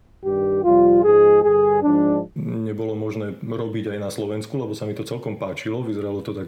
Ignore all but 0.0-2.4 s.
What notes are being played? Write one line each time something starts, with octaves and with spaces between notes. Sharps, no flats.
G2 D#3 G3 G4
F2 C3 G3 F4
G#2 F3 G#3 G#4
G2 D3 G3 G#4
G#2 F3 G#3 D4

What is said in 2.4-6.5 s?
nebolo možné robiť aj na Slovensku, lebo sa mi to celkom páčilo, vyzeralo to tak